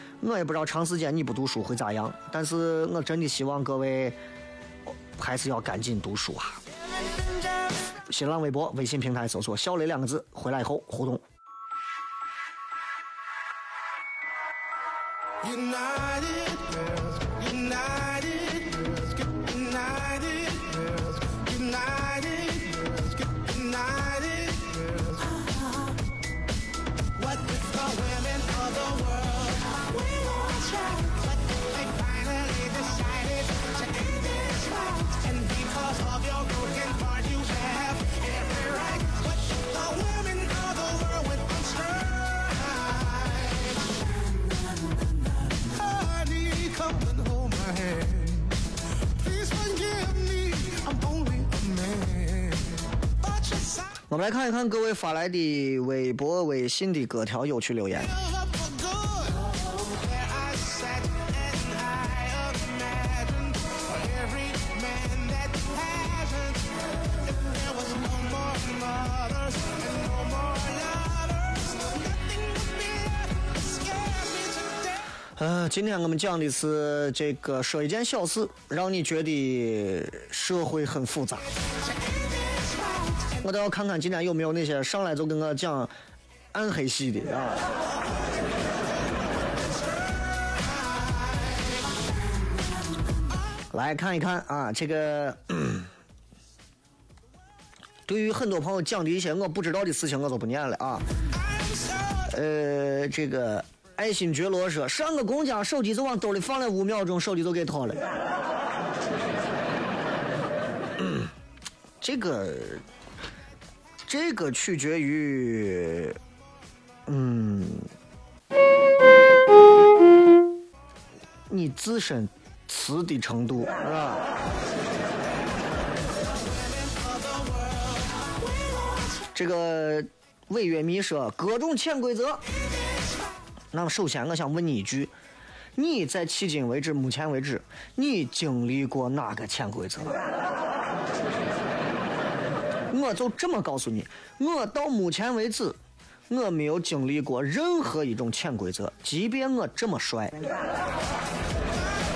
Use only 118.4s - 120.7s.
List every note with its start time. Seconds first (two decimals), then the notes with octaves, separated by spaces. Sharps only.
118.52 C#5
119.00 C5
119.49 G#4
119.96 F4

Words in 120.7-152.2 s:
你自身瓷的程度，是吧？这个违约迷说各种潜规则。那么首先我想问你一句，你在迄今为止，目前为止，你经历过哪个潜规则？我就这么告诉你，我到目前为止，我没有经历过任何一种潜规则，即便我这么帅。